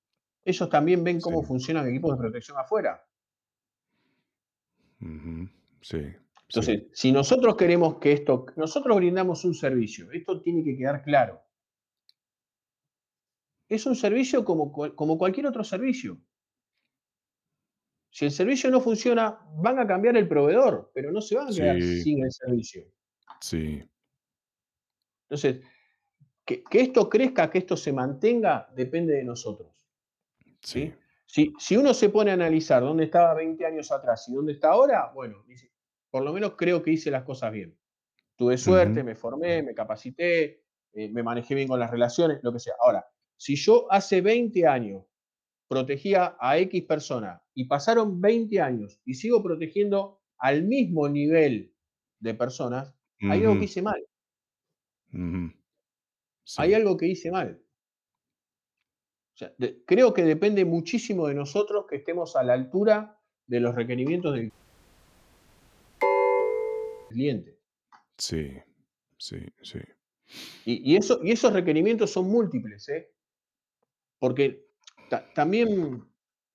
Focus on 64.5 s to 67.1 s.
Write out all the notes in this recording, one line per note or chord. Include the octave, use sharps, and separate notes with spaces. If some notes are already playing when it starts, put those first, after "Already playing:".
G4 B4 C#5 A5 B5 C7
A4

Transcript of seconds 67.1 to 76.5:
cliente. Sí, sí, sí. Y, eso, y esos requerimientos son múltiples, ¿eh? Porque también